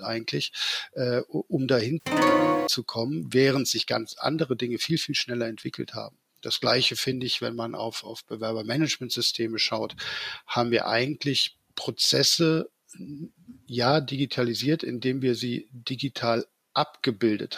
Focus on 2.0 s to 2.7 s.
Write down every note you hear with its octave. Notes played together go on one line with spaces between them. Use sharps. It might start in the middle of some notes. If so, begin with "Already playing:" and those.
C4
D#4
B3
C#5
F4